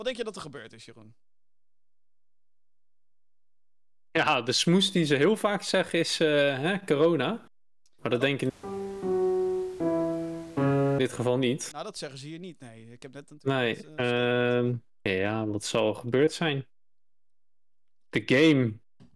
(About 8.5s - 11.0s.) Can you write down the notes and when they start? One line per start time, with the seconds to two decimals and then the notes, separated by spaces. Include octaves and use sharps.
8.63 G3 G4
9.02 F#3 F#4
9.80 E3 E4
10.57 C#3 C#4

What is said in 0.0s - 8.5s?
denk je dat er gebeurd is, Jeroen? Ja, de smoes die ze heel vaak zeggen is eh, hè, corona. Maar dat denk ik in